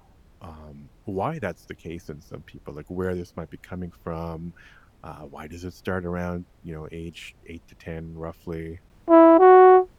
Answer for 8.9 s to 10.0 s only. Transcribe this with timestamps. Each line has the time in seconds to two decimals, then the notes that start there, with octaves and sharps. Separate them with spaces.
9.10 E4
9.39 F#4